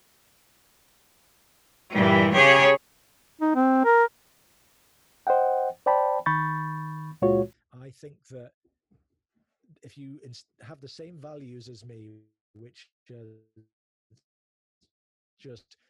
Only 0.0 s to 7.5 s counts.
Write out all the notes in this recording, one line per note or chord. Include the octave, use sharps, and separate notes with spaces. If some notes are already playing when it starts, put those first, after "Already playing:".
G2 A#2 E3 G3
C#3 G4 G#4 C#5
D#4
C4
A#4
C5 D#5 F#5 G5
C5 D5 G5 A5 B5
D#3 B5 C#6 G6 A6
C#2 A#2 G#3 F4 F#4 C#5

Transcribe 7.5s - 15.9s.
I think that if you have the same values as me, which just